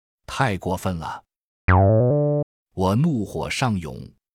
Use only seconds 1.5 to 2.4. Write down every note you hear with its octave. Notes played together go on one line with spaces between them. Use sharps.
F#2
G2
A2
B2
D3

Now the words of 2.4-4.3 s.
我怒火上涌。